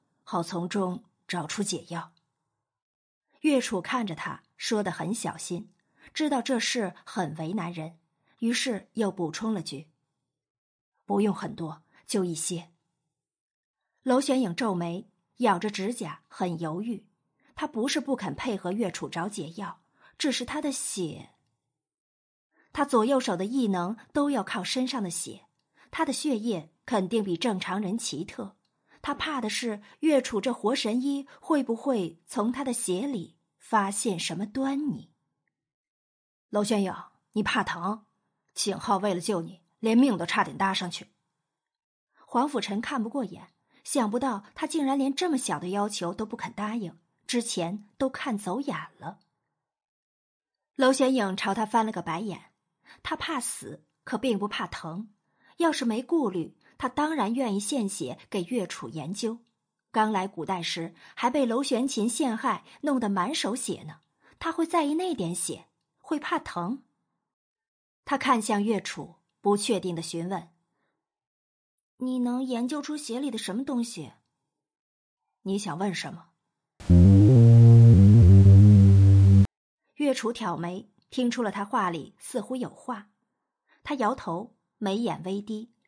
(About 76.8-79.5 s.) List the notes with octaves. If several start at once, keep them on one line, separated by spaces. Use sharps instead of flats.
F2
G2
G#2
C3
A#2
F2
G2
G#2
A#2
F2
G2
G2
G#2
G2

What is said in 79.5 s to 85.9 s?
月楚挑眉，听出了他话里似乎有话。他摇头，眉眼微低，